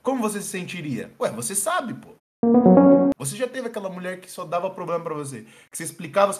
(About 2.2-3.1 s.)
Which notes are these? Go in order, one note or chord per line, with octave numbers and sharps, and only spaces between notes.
A#3
B3
F#3
C#4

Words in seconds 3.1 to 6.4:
Você já teve aquela mulher que só dava problema pra você, que você explicava as